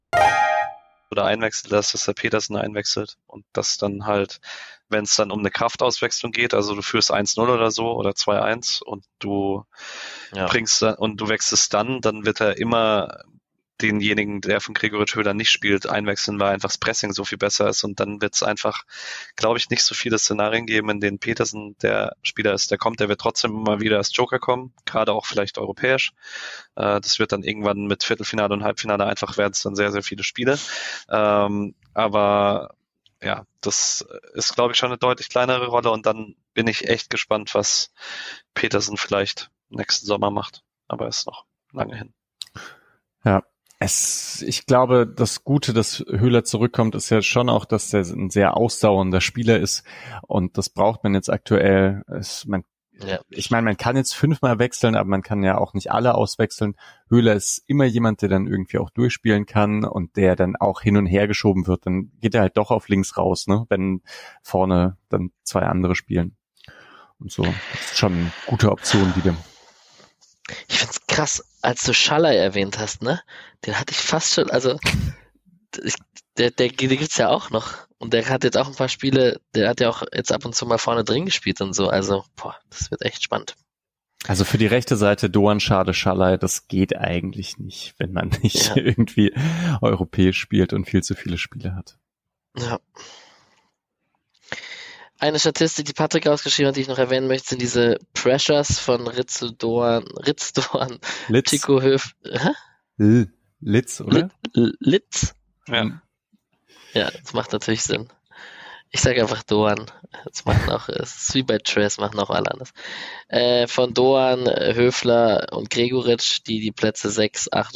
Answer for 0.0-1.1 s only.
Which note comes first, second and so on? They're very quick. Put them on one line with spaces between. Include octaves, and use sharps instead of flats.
F5 D#5 G5 G#5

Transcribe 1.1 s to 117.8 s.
oder einwechselt dass der Petersen einwechselt und das dann halt, wenn es dann um eine Kraftauswechslung geht, also du führst 1-0 oder so oder 2-1 und du ja. bringst und du wechselst dann, dann wird er immer denjenigen, der von Gregoritsch Höhler nicht spielt, einwechseln, weil einfach das Pressing so viel besser ist. Und dann wird es einfach, glaube ich, nicht so viele Szenarien geben, in denen Petersen der Spieler ist, der kommt. Der wird trotzdem immer wieder als Joker kommen, gerade auch vielleicht europäisch. Äh, das wird dann irgendwann mit Viertelfinale und Halbfinale einfach werden es dann sehr, sehr viele Spiele. Ähm, aber ja, das ist, glaube ich, schon eine deutlich kleinere Rolle. Und dann bin ich echt gespannt, was Petersen vielleicht nächsten Sommer macht. Aber ist noch lange hin. Ja, es, ich glaube, das Gute, dass Höhler zurückkommt, ist ja schon auch, dass er ein sehr ausdauernder Spieler ist. Und das braucht man jetzt aktuell. Es, man, ja. Ich meine, man kann jetzt fünfmal wechseln, aber man kann ja auch nicht alle auswechseln. Höhler ist immer jemand, der dann irgendwie auch durchspielen kann und der dann auch hin und her geschoben wird. Dann geht er halt doch auf links raus, ne? wenn vorne dann zwei andere spielen. Und so. Das ist schon eine gute Option wieder. Ich find's krass, als du Schaller erwähnt hast, ne? Den hatte ich fast schon, also ich, der, der, der gibt's ja auch noch. Und der hat jetzt auch ein paar Spiele, der hat ja auch jetzt ab und zu mal vorne drin gespielt und so. Also, boah, das wird echt spannend. Also für die rechte Seite Doan Schade Schallei, das geht eigentlich nicht, wenn man nicht ja. irgendwie europäisch spielt und viel zu viele Spiele hat. Ja. Eine Statistik, die Patrick ausgeschrieben hat, die ich noch erwähnen möchte, sind diese Pressures von Ritzeldoan, Ritzdorn, Litz. Chico Höf. Hä? Litz, oder? Lit, Litz? Ja. Ja, das macht natürlich Sinn. Ich sage einfach Doan. Das machen auch, es ist wie bei Tres, machen auch alle anders. Äh, von Doan, Höfler und Gregoritsch, die die Plätze 6, 8